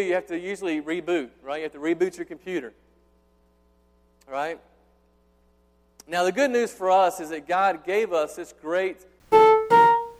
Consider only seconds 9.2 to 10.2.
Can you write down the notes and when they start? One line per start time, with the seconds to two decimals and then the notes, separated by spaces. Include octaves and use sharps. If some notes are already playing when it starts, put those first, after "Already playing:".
9.33 A4
9.71 A#4